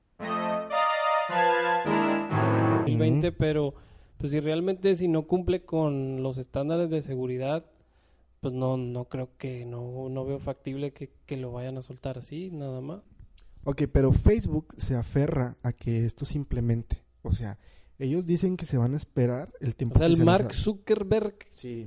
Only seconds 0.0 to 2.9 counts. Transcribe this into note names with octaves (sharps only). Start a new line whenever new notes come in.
F2 A3 D#5
D5 D#5 F5 A#5 D#6 A6
F3 B4 F5 A5 G#6
D#2 G#3 D4 E4 A#4 E7
F#2 A2 C3 D#3 E3 F#3